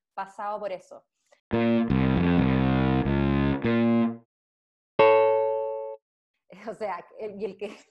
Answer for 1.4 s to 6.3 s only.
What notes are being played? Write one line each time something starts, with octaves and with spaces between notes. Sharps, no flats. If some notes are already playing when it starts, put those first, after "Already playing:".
A#2
C2
F2
C2
C#2
A#2
A4 C#5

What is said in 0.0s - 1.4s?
pasado por eso,